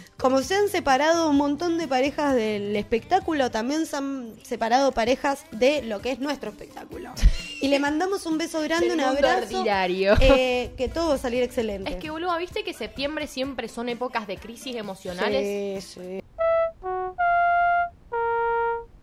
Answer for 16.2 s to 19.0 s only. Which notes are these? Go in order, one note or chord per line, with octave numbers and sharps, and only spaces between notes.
E5
F#4
F5
A#4